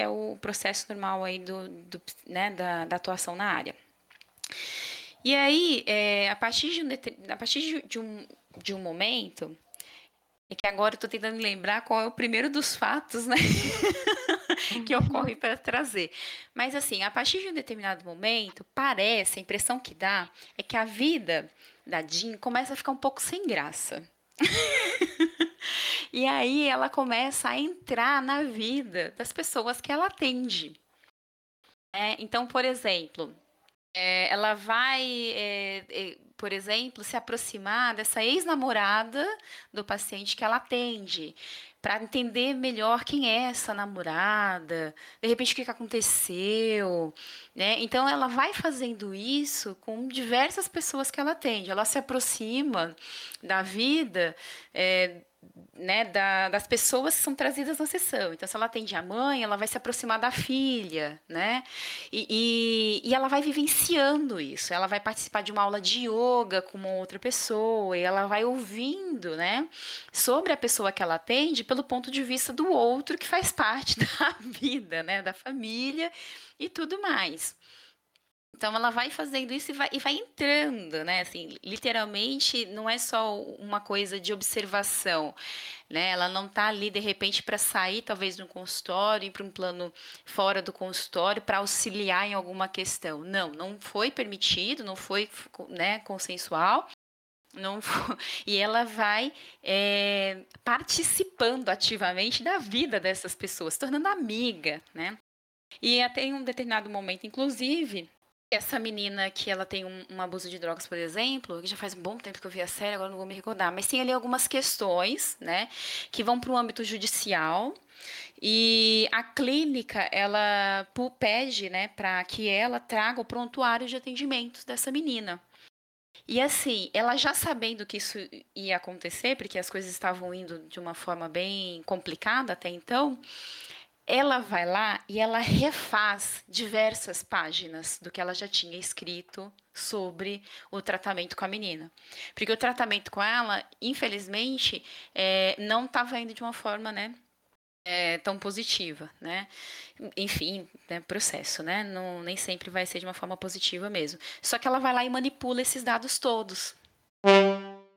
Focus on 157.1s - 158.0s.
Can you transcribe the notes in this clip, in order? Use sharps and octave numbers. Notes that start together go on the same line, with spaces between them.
G3